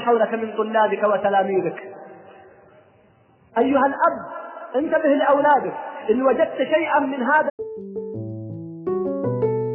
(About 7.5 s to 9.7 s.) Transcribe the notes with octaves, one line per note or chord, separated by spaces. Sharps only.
A4
G3
A4
A2
E3
G3 F#4
C#4
B2 B4
A4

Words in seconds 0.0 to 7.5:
حولك من طلابك وتلاميذك. أيها الأب انتبه لأولادك. إن وجدت شيئا من هذا